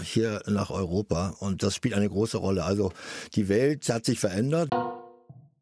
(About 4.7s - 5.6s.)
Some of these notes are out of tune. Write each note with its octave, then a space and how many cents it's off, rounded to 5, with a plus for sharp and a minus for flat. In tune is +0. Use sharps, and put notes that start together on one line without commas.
B3 +0 F4 +30 A#4 +0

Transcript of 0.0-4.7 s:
hier nach Europa. Und das spielt eine große Rolle. Also die Welt hat sich verändert.